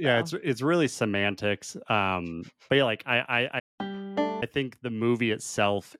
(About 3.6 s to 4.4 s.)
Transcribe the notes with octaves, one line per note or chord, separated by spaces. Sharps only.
G3 G4
A3 D4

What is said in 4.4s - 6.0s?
i think the movie itself